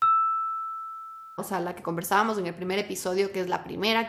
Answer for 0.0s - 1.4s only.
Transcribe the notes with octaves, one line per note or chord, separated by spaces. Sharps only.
E6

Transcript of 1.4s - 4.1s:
o sea, la que conversábamos en el primer episodio, que es la primera